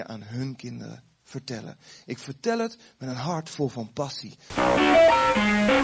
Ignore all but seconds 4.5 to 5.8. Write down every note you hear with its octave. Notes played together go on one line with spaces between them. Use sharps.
B1
D4 F#4
E4 E5
C5 A#5
G#3
C#4 C5